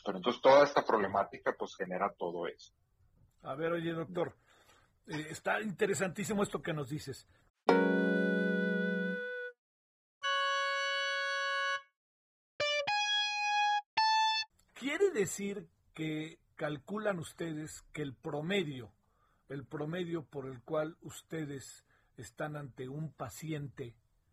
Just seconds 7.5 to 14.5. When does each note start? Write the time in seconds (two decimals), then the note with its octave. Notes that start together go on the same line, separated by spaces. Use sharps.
7.69 F#3 G#3 C#4 A#4 B4
10.23 C#5 F#6
12.60 D5
12.88 G#5
13.98 A5